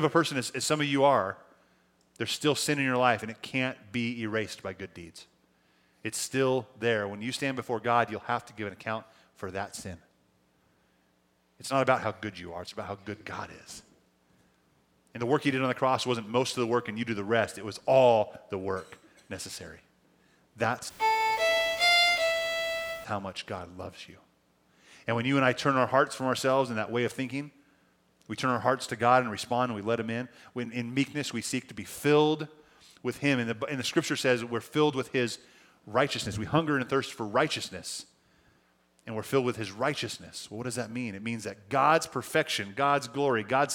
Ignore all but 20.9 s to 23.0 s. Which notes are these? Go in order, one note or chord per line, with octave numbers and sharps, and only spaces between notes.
A4
E5
F5
E5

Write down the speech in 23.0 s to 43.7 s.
how much God loves you. And when you and I turn our hearts from ourselves and that way of thinking We turn our hearts to God and respond and we let Him in. When in meekness, we seek to be filled with Him. And the, and the scripture says we're filled with His righteousness. We hunger and thirst for righteousness. And we're filled with His righteousness. Well, what does that mean? It means that God's perfection, God's glory, God's